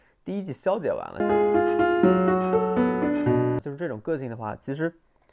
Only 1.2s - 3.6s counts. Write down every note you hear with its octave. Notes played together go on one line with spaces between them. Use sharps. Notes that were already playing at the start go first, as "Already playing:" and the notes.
Already playing: G#3 F4
G#4
F4
F4
F#3
F#4
A4
B3
D4
B2